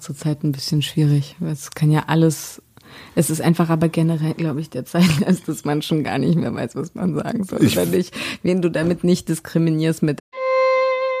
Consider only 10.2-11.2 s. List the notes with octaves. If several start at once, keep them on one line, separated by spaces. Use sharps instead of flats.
C5